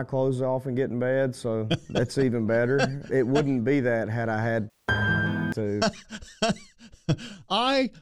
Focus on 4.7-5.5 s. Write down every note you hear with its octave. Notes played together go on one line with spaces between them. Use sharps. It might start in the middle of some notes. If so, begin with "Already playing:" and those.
G#2 G6
E3
B3